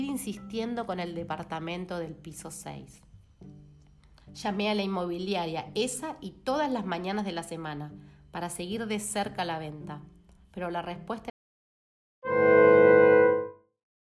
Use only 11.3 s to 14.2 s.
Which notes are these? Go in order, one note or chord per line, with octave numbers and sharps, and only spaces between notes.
G1 A2 B4 C5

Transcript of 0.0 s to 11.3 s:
insistiendo con el departamento del piso 6. Llamé a la inmobiliaria esa y todas las mañanas de la semana para seguir de cerca la venta, pero la respuesta